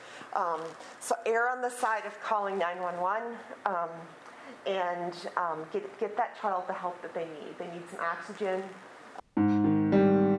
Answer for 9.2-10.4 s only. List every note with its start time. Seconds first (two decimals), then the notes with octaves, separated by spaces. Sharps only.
9.37 G#2
9.64 D#3
9.92 G3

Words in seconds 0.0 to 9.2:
Um, so err on the side of calling 911 um, and get, get that child the help that they need. They need some oxygen.